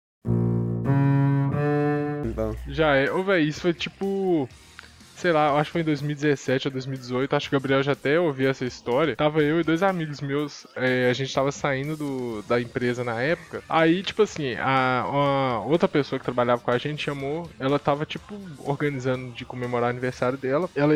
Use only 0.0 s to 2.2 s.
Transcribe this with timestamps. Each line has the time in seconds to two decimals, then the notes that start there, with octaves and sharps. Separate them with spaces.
0.24 A#1
0.85 C#3
1.53 D3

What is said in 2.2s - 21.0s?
então. Já é. Ô, velho, isso foi tipo. Sei lá, acho que foi em 2017 ou 2018, acho que o Gabriel já até ouviu essa história. Tava eu e dois amigos meus, é, a gente tava saindo do, da empresa na época. Aí, tipo assim, a, uma outra pessoa que trabalhava com a gente chamou, ela tava, tipo, organizando de comemorar o aniversário dela. Ela